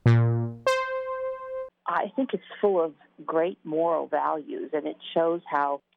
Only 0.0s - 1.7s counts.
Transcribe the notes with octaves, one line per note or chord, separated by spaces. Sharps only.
A#2
C5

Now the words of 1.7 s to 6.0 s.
I think it's full of great moral values, and it shows how